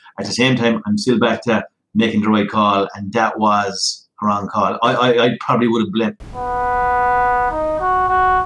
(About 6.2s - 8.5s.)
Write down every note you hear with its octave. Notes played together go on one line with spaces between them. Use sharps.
B3
D#4
F#4
F#4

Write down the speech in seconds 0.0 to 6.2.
at the same time, I'm still back to making the right call, and that was wrong call. I, I, I probably would have blamed.